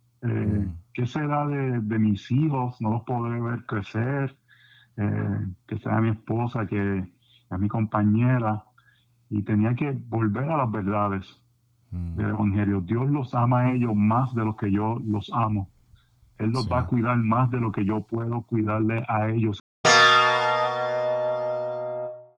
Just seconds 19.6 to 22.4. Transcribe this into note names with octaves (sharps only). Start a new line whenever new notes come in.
B2 A#3